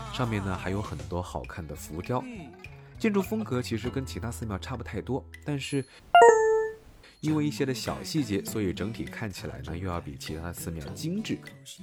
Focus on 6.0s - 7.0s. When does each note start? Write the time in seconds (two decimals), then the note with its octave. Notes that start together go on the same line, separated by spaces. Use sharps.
6.15 F5
6.22 A#4
6.29 A4